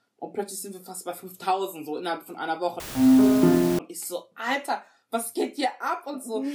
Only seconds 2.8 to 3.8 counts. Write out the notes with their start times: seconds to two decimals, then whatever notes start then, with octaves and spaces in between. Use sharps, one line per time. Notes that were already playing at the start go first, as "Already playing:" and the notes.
2.95 C3
3.19 G#3
3.43 F3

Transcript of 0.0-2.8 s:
Und plötzlich sind wir fast bei 5000 so innerhalb von einer Woche.